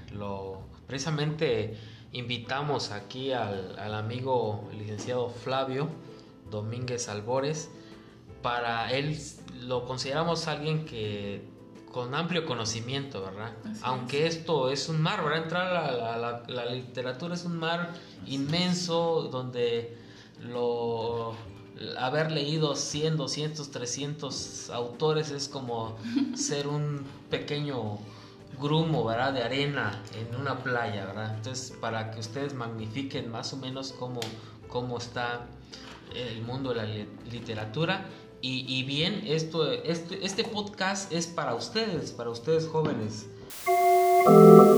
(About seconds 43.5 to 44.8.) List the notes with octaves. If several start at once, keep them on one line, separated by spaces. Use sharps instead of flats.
F#4 F5
E3 G#3 B3 F#4 G4 A4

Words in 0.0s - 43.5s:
Lo, precisamente invitamos aquí al, al amigo licenciado Flavio Domínguez Albores para él lo consideramos alguien que con amplio conocimiento, ¿verdad? Aunque esto es un mar, ¿verdad? Entrar a la, literatura es un mar inmenso donde lo haber leído 100, 200, 300 autores es como ser un pequeño grumo, ¿verdad? De arena en una playa, ¿verdad? Entonces, para que ustedes magnifiquen más o menos cómo, cómo está el mundo de la literatura y, bien, esto, este, este, podcast es para ustedes, para ustedes jóvenes